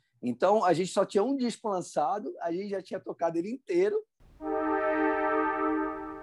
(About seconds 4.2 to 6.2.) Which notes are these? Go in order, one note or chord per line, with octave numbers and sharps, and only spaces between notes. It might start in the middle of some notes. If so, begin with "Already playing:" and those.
D#4 G4 A4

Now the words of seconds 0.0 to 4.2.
Então, a gente só tinha um disco lançado, a gente já tinha tocado ele inteiro,